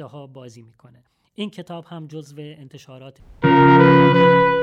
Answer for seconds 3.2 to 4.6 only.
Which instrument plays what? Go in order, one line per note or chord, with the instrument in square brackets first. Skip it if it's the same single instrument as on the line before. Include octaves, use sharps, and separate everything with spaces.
[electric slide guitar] C#3 F3 [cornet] A#4
[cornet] B4
B4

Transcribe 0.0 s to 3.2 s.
ها بازی می‌کنه. این کتاب هم جزو انتشارات